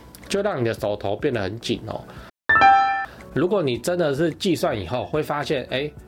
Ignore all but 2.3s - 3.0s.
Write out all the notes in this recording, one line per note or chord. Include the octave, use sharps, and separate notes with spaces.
A6
E6
G5